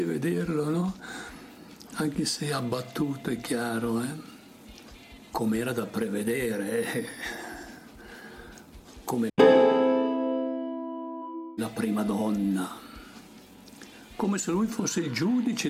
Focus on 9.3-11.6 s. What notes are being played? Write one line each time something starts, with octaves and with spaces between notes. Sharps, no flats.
C4 E4 G#4 A4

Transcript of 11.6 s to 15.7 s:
la prima donna, come se lui fosse il giudice